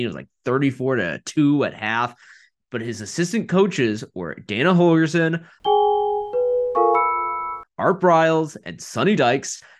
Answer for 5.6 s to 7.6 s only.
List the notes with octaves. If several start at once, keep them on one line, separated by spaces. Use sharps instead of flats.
G#4 G5 G#5 G7
B4
F4 A4 A#4 F5 G#5 C#6
B5 E6 C#7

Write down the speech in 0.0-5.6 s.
It was like 34 to 2 at half but his assistant coaches were Dana Holgorsen,